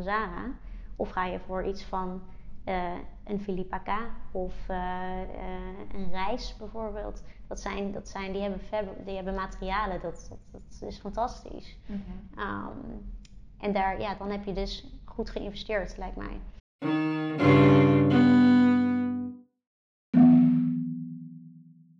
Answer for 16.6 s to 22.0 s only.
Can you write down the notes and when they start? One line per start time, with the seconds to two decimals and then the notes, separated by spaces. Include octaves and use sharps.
16.81 D#3
17.38 G2 C#3 F4
18.09 B3
20.14 D#3 E3 F#3 A3 B3